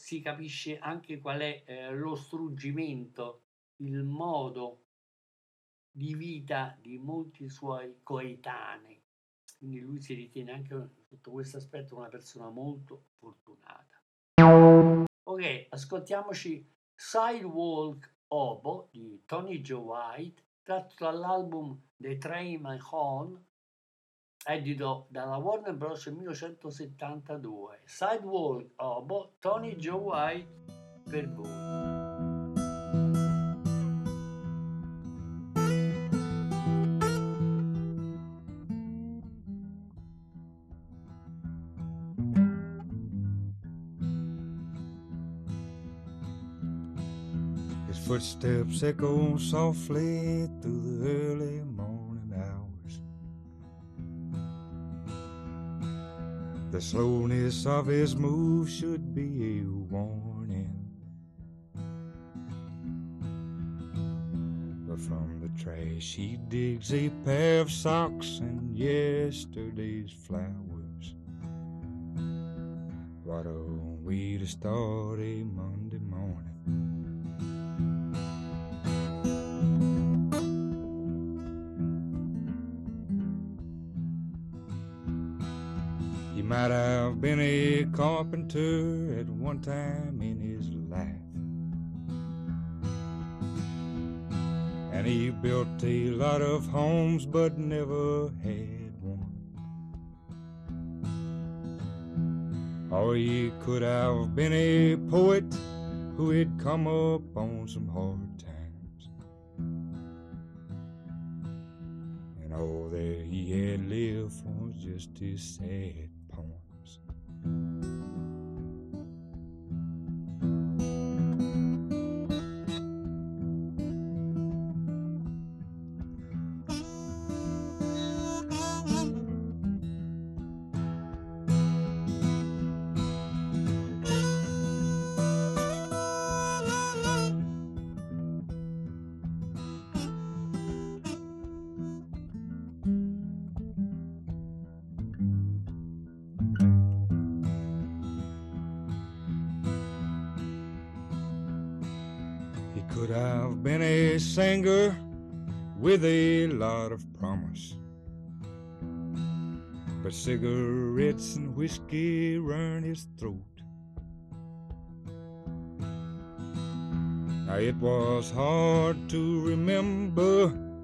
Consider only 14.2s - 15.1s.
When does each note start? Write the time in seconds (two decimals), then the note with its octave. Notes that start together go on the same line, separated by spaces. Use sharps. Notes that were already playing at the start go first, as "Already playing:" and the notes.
14.38 E3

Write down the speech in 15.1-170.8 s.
Ok, ascoltiamoci Sidewalk Obo di Tony Joe White, tratto dall'album The Train My Horn, edito dalla Warner Bros. nel 1972. Sidewalk Obo, Tony Joe White per voi. Footsteps echo softly through the early The slowness of his move should be a warning. But from the trash he digs a pair of socks and yesterday's flowers. What a way to start a Monday morning. Might have been a carpenter at one time in his life. And he built a lot of homes but never had one. Or he could have been a poet who had come up on some hard times. And all that he had lived was just his sad with a lot of promise. But cigarettes and whiskey run his throat. Now it was hard to remember